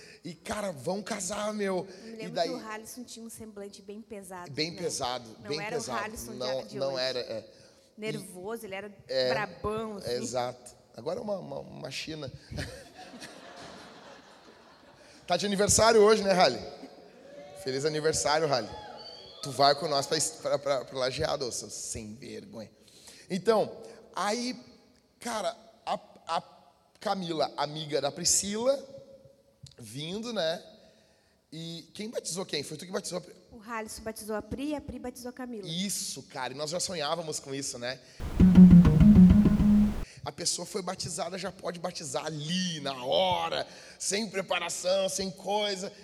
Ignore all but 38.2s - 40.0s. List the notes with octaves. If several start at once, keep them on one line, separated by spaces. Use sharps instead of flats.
F#3
F#3
F3
D#3
G#3
F#3
G#3
G#3
G#3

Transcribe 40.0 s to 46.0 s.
A pessoa foi batizada, já pode batizar ali, na hora, sem preparação, sem coisa.